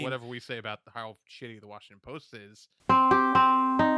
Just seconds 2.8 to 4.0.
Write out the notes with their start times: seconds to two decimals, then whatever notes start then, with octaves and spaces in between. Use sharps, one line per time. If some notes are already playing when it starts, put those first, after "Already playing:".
2.89 C4
3.11 G4
3.35 C4
3.79 D#4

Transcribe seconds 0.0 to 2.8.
whatever we say about how shitty the Washington Post is,